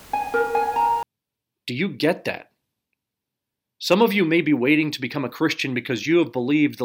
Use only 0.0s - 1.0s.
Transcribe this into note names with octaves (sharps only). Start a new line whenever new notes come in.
G#5
A#4
G#5
A#5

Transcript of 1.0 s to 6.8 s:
Do you get that? Some of you may be waiting to become a Christian because you have believed the